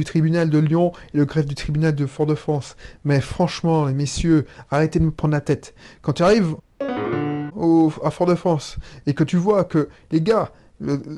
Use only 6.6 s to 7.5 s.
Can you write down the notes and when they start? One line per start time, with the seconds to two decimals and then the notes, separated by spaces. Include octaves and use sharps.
6.81 C#4
6.88 B3
6.96 G#2
7.04 A#2
7.12 D3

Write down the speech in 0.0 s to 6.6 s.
du tribunal de Lyon et le greffe du tribunal de Fort-de-France. Mais franchement, messieurs, arrêtez de me prendre la tête. Quand tu arrives